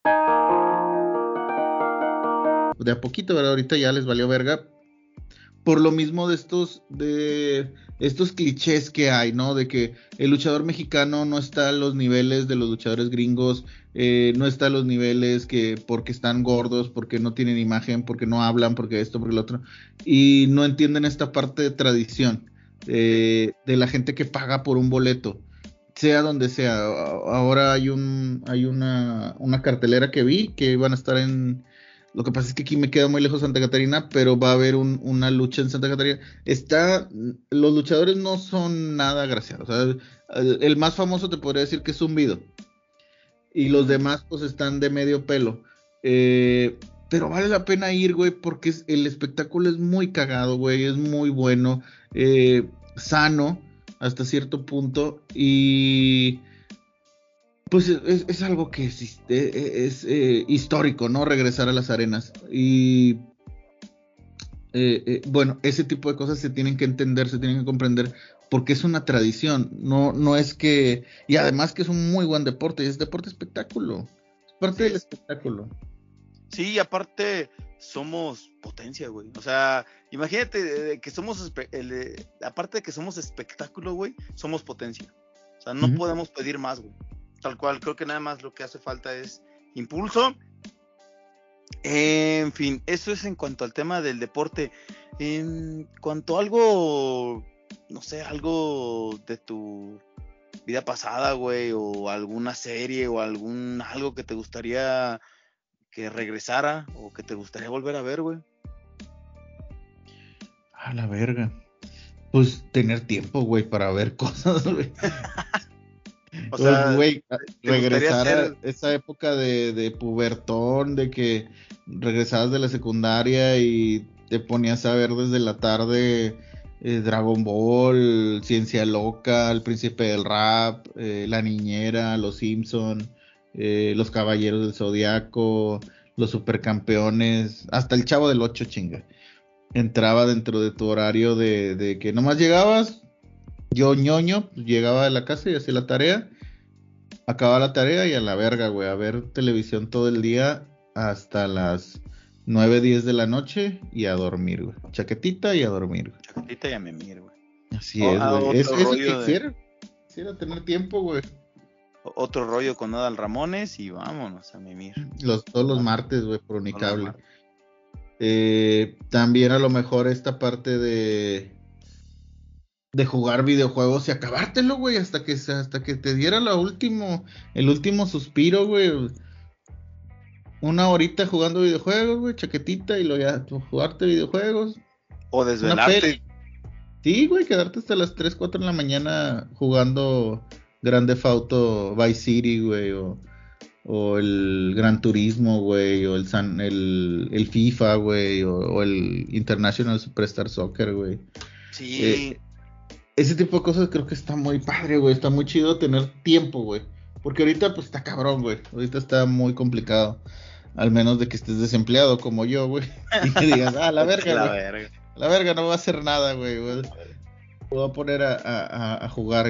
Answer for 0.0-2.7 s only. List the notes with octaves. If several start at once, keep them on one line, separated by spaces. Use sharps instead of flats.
D#4 G#5
A#3
F3
F3
D#4
A#3
A#3 F#5
G5
D#4 F#5
A#3 F5
D#4 F#5
A#3
D#4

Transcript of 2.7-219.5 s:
de a poquito, ¿verdad? Ahorita ya les valió verga, por lo mismo de estos de estos clichés que hay, ¿no? De que el luchador mexicano no está a los niveles de los luchadores gringos, eh, no está a los niveles que porque están gordos, porque no tienen imagen, porque no hablan, porque esto, porque lo otro, y no entienden esta parte de tradición eh, de la gente que paga por un boleto, sea donde sea. Ahora hay un hay una una cartelera que vi que iban a estar en lo que pasa es que aquí me queda muy lejos Santa Catarina, pero va a haber un, una lucha en Santa Catarina. Está, los luchadores no son nada agraciados. O sea, el, el, más famoso te podría decir que es Zumbido. Y los demás pues están de medio pelo. Eh, pero vale la pena ir, güey, porque es, el espectáculo es muy cagado, güey, es muy bueno, eh, sano hasta cierto punto y pues es, es, algo que es, es eh, histórico, ¿no? Regresar a las arenas. Y eh, eh, bueno, ese tipo de cosas se tienen que entender, se tienen que comprender, porque es una tradición. No, no es que. Y además que es un muy buen deporte, y es deporte espectáculo. Es parte sí. del espectáculo. Sí, y aparte somos potencia, güey. O sea, imagínate que somos. El, aparte de que somos espectáculo, güey, somos potencia. O sea, no uh -huh. podemos pedir más, güey tal cual, creo que nada más lo que hace falta es impulso. En fin, eso es en cuanto al tema del deporte. En cuanto a algo, no sé, algo de tu vida pasada, güey, o alguna serie o algún algo que te gustaría que regresara o que te gustaría volver a ver, güey. A la verga. Pues tener tiempo, güey, para ver cosas, güey. O sea, güey, regresar a esa época de, de, pubertón, de que regresabas de la secundaria y te ponías a ver desde la tarde eh, Dragon Ball, Ciencia Loca, El Príncipe del Rap, eh, La Niñera, Los Simpson, eh, Los Caballeros del Zodiaco, Los Supercampeones, hasta el Chavo del Ocho, chinga. Entraba dentro de tu horario de, de que nomás llegabas, yo ñoño, pues, llegaba de la casa y hacía la tarea, acababa la tarea y a la verga, güey, a ver televisión todo el día hasta las 9, 10 de la noche y a dormir, güey. Chaquetita y a dormir, güey. Chaquetita y a memir, güey. Así o, es, güey. Es, eso que de... quisiera. Quisiera tener tiempo, güey. Otro rollo con Adal Ramones y vámonos a mimir. Los, todos los martes, güey, por Unicable. Eh, también a lo mejor esta parte de de jugar videojuegos y acabártelo, güey, hasta que hasta que te diera la último el último suspiro, güey. Una horita jugando videojuegos, güey, chaquetita y lo ya jugarte videojuegos. O desvelarte. Sí, güey, quedarte hasta las 3, 4 de la mañana jugando Grande Auto Vice City, güey, o, o el Gran Turismo, güey, o el, San, el, el FIFA, güey, o, o, el International Superstar Soccer, güey. Sí. Eh, ese tipo de cosas creo que está muy padre, güey. Está muy chido tener tiempo, güey. Porque ahorita pues está cabrón, güey. Ahorita está muy complicado. Al menos de que estés desempleado como yo, güey. Y que digas, ah, la verga, La güey. verga. La verga, no va a hacer nada, güey. güey. Voy a poner a, a- a jugar